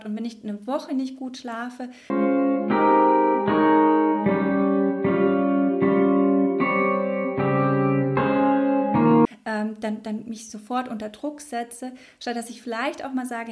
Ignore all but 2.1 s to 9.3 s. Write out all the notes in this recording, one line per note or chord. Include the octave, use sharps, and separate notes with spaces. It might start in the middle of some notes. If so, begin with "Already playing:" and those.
Already playing: G#3 C#4 F4 C5
G#3 C4 D#4 G4 A#4
G#3 D#4 A#4 C#5
G3 C#4 G4
G3 C#4 F4
G3 C#4 F4
G3 C4 G4 C#5
C#3 G3 C4 G4
G#3 C#4 G#4 C5
D#3 A#3 F4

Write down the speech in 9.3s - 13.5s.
ähm, dann, dann mich sofort unter Druck setze, statt dass ich vielleicht auch mal sage,